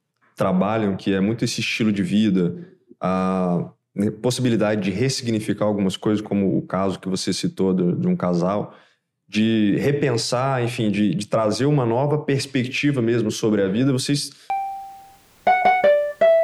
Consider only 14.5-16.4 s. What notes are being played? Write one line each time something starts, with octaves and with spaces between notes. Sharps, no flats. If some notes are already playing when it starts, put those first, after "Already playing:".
Already playing: G5
F#5
F#5
D5
E5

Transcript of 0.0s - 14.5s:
trabalham, que é muito esse estilo de vida, a possibilidade de ressignificar algumas coisas, como o caso que você citou de, de um casal, de repensar, enfim, de, de, trazer uma nova perspectiva mesmo sobre a vida, vocês